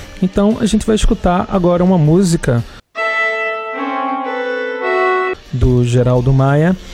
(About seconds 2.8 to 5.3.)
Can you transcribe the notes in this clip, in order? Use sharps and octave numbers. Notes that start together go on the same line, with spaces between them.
A4 E5
C4 C#4
A4 B4
F#4 E5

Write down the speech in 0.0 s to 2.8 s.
Então a gente vai escutar agora uma música